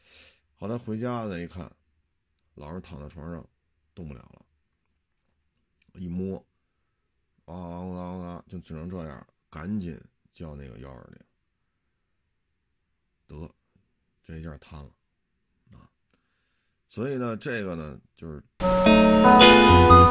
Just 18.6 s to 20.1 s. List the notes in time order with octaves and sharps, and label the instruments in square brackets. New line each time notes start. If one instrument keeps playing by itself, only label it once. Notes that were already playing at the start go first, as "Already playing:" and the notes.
[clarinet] F#3
[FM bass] A3 [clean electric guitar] D#4
[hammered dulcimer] B3
[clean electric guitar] F4 G#4 B4
[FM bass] F2
[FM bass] F2 [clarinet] D#6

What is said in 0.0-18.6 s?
后来回家再一看，老人躺在床上，动不了了。一摸，啊啊啊啊，就只能这样，赶紧叫那个幺二零。得，这一下瘫了，啊，所以呢，这个呢，就是